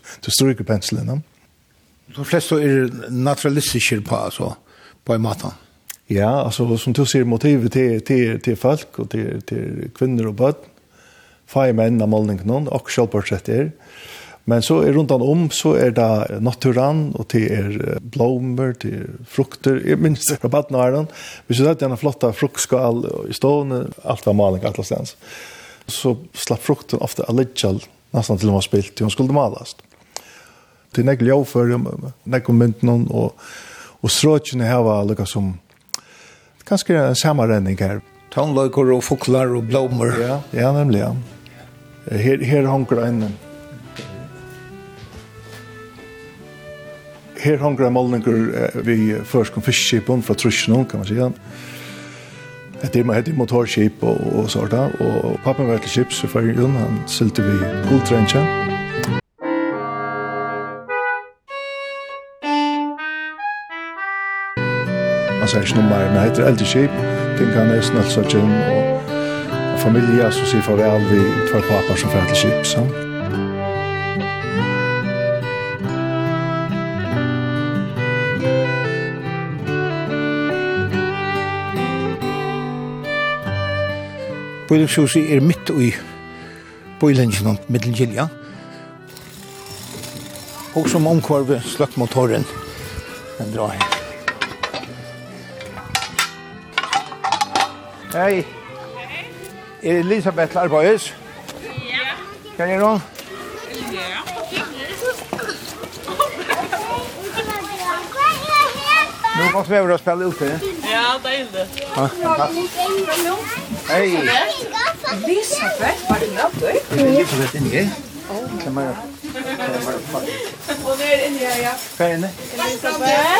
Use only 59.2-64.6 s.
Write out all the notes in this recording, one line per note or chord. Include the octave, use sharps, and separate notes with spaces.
D#3 C4 D4 E4 A#4
G#2 C#3 A#3
G#4 B4 B5
C#5
D4
D#4
G#5
E4
G4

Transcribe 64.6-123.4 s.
Han sier ikke noe mer, men heter eldre skip. Ting kan jeg snart så kjønn, og familie som sier farvel vi for pappa som fer til skip, Sant? Bøylingshuset er midt i bøylingen om middelgilja. Og som omkvarve sløkt motoren. Den drar her. Hei. Er Elisabeth Larbois? Ja. Hva er nå? Ja. Nu måste vi över och spela ute. Ja, det är det. Hej. Elisabeth, var du nöjd? Det är ju på rätt inne, gej? Åh, kameran. Hon är inne här, ja. Kan inne?